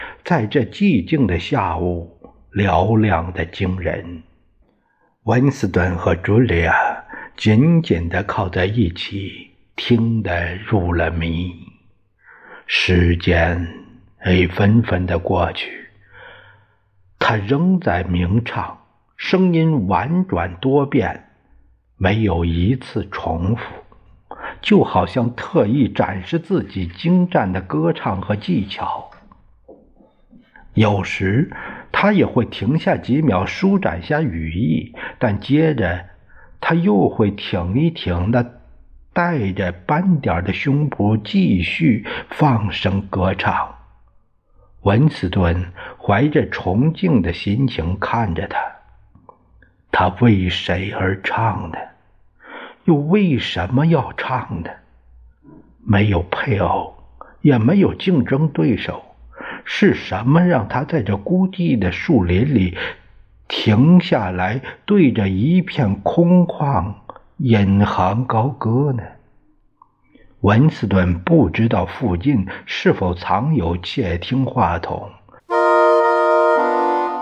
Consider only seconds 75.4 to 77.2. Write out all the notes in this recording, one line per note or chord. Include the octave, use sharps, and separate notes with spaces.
F4 A#4 D#5
F4 A#4 D#5
B3 D4 F4